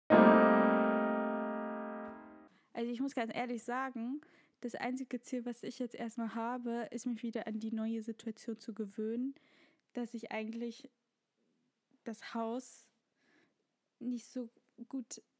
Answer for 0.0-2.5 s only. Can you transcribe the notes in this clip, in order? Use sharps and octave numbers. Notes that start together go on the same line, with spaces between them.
G3 A3 A#3 C4 D#4